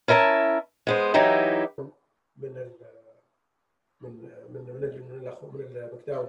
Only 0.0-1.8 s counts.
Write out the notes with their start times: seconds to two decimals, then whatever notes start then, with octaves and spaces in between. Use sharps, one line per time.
0.08 C#4 E4 A#4 E5 A5
0.87 G#3 B3 C5
1.14 E3 F#3 D#4 E4 G4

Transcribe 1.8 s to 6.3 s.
من من من من من من, من المكتاورد